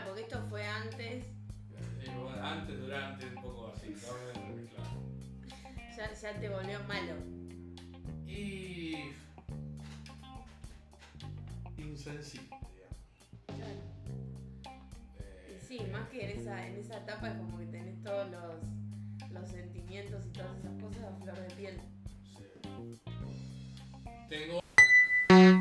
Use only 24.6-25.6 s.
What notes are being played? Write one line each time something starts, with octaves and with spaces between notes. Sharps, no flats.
B6
F#3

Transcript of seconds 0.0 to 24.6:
porque esto fue antes. eh, antes, durante, un poco así, entremezclado. Ya, ya te volvió malo. Y. insensible, digamos. Claro. Eh, sí, más que en esa, en esa etapa es como que tenés todos los, los sentimientos y todas esas cosas a flor de piel. sí. Tengo